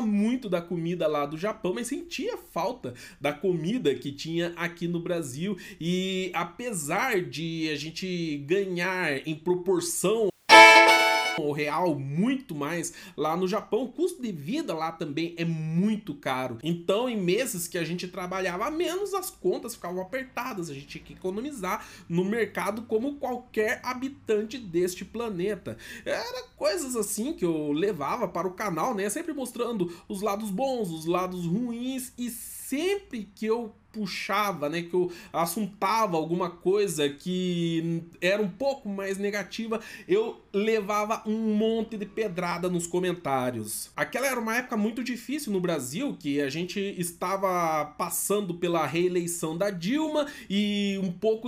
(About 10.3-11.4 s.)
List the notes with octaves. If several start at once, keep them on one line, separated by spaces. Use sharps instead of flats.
E4 A4
F#5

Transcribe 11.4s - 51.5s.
ao real muito mais lá no Japão, o custo de vida lá também é muito caro. Então, em meses que a gente trabalhava menos, as contas ficavam apertadas, a gente tinha que economizar no mercado como qualquer habitante deste planeta. Era coisas assim que eu levava para o canal, né? Sempre mostrando os lados bons, os lados ruins e sempre que eu puxava, né, que eu assuntava alguma coisa que era um pouco mais negativa, eu levava um monte de pedrada nos comentários. Aquela era uma época muito difícil no Brasil, que a gente estava passando pela reeleição da Dilma e um pouco